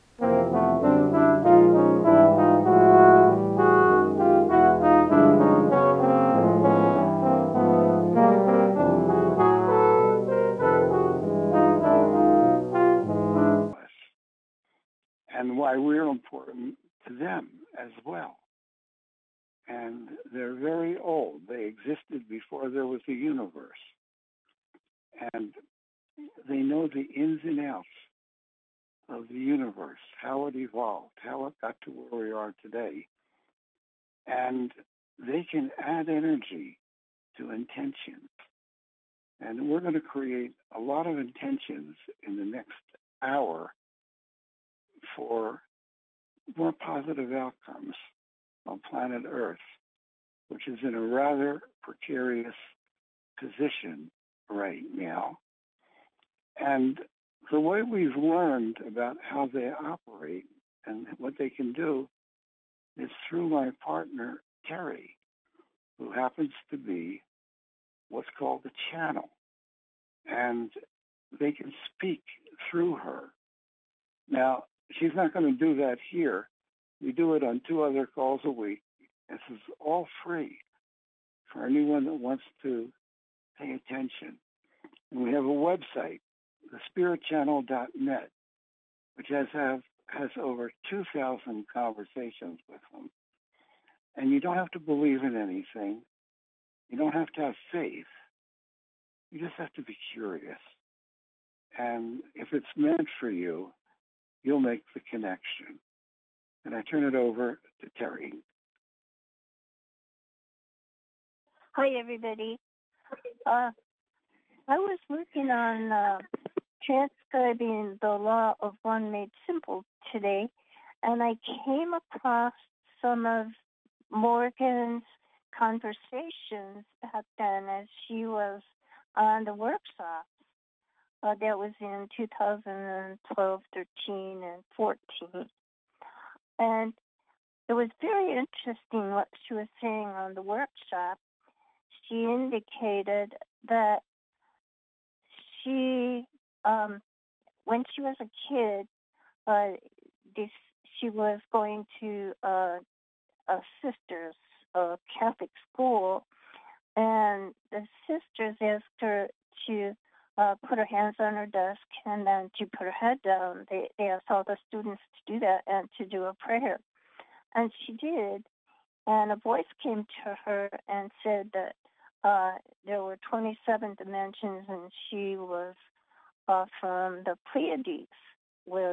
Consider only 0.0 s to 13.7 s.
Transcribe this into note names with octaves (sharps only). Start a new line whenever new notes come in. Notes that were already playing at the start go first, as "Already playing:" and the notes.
F2 C3 E3 A#3 C4
A3 B3
F#2 D3 G3 C4 D4
D4 E4
A#2 F3 G#3 D#4 F4
C#4 D#4
G#2 E3 G3 D4 E4
D#4 F4
A2 F3 G#3 E4 F#4
A2 E3 G3
F#4 G#4
F#2 D#3 G#3
F4 G4
E2 B2 G#3 E4 F#4
D#4 F4
G2 D3 F3 G#3 D4 E4
C#4 D#4
F#2 C#3 F#3 B3 C#4
A#3 C4
A2 F3 G#3
B3 C#4
G2 E3 G3
A#3 C4
G#2 F3 G#3 A3 B3
B2 G3 G#3 A#3
A#3 C4
F2 C3 E3 G3 C4 D4
F#4 G#4
A2 F#3 F#4 G#4
A4 B4
B2 G3
A#4 C5
F2 C3 D#3 A4 B4
F#4 G#4
G2 E3 G#3
D#4 F4
F#2 D#3 G#3 D4 E4
D#4 F4
B2 F#3
F4 G4
G#2 E3 G#3
D4 E4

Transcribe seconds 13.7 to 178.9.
us and why we're important to them as well. And they're very old. They existed before there was a universe. And they know the ins and outs of the universe, how it evolved, how it got to where we are today. And they can add energy to intentions and we're going to create a lot of intentions in the next hour for more positive outcomes on planet Earth, which is in a rather precarious position right now. And the way we've learned about how they operate and what they can do is through my partner, Terry, who happens to be what's called the channel. And they can speak through her. Now, she's not going to do that here. We do it on two other calls a week. This is all free for anyone that wants to pay attention. And we have a website, thespiritchannel.net, which has have has over 2,000 conversations with them. And you don't have to believe in anything. You don't have to have faith. You just have to be curious. And if it's meant for you, you'll make the connection. And I turn it over to Terry. Hi, everybody. Uh, I was working on uh, transcribing the law of one made simple today, and I came across some of Morgan's conversations back then as she was on the workshop. Uh, that was in 2012, 13, and 14. And it was very interesting what she was saying on the workshop. She indicated that she, um, when she was a kid, uh, this she was going to uh, a sister's uh, Catholic school, and the sisters asked her to uh, put her hands on her desk and then to put her head down. They, they asked all the students to do that and to do a prayer. And she did. And a voice came to her and said that uh, there were 27 dimensions and she was uh, from the Pleiades, where